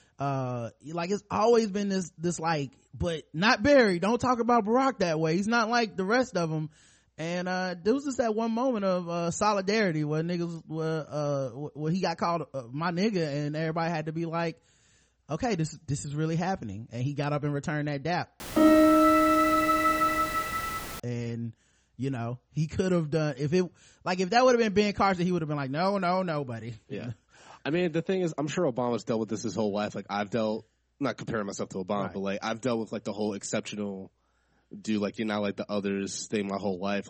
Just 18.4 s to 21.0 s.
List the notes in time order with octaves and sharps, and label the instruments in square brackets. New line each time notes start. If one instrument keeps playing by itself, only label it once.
[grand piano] D#4 [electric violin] E6 B6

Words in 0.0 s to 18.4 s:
Uh, like it's always been this, this like, but not Barry. Don't talk about Barack that way. He's not like the rest of them. And, uh, there was just that one moment of, uh, solidarity where niggas were, uh, where he got called, uh, my nigga and everybody had to be like, okay, this, this is really happening. And he got up and returned that dap.